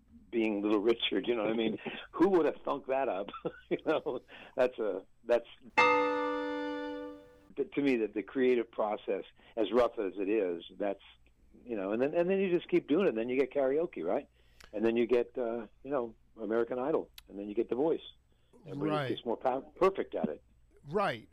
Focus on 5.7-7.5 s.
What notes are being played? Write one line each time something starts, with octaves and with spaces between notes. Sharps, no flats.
D4 B4 A5 A#5 D6 D#6 C7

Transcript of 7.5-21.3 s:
to me that the creative process, as rough as it is, that's you know, and then and then you just keep doing it. And then you get karaoke, right? And then you get uh, you know American Idol, and then you get The Voice. Everybody right. gets more perfect at it. Right.